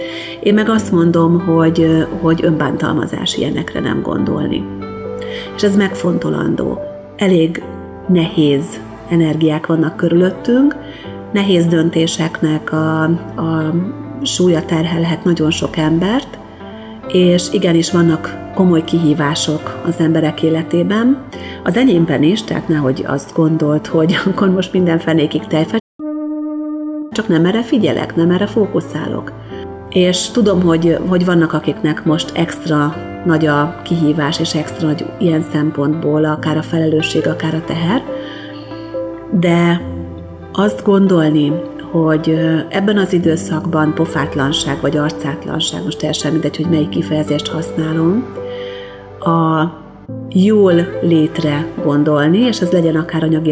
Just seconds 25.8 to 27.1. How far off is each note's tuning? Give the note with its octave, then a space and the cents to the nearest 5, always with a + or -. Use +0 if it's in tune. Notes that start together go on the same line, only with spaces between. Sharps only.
D#4 -45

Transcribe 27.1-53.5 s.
csak nem erre figyelek, nem erre fókuszálok. És tudom, hogy, hogy vannak akiknek most extra nagy a kihívás, és extra nagy ilyen szempontból akár a felelősség, akár a teher, de azt gondolni, hogy ebben az időszakban pofátlanság vagy arcátlanság, most teljesen mindegy, hogy melyik kifejezést használom, a jól létre gondolni, és ez legyen akár anyagi,